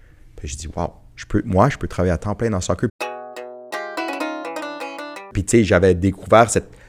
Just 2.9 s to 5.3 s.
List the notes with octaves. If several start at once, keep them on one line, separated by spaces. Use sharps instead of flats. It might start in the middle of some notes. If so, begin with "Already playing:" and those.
B2 F#4 G#4
B2
G#3 F4 G4
E4 F#4
C#4 E4
D#4 F4
E3
D#4
D4
E3 C#4
D4
G3